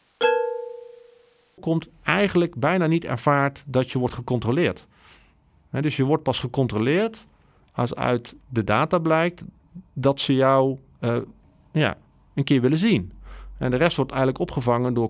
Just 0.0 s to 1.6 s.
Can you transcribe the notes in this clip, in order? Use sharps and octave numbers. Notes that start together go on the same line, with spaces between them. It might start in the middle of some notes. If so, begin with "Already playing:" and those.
A#4 B4 A5 G#6